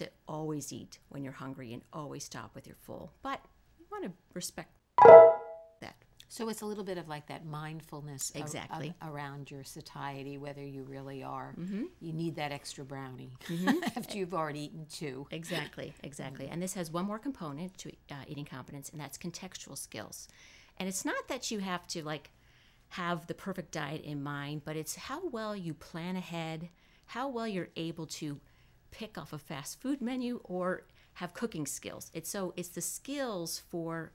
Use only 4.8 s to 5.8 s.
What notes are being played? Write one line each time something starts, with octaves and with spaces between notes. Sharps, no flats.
A#4 E5 G#5 B5